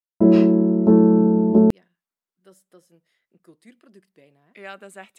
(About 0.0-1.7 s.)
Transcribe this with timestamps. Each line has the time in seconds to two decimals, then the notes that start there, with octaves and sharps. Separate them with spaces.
0.20 F#3 A3 E4
0.87 F#3 A3 E4
1.53 F#3 A3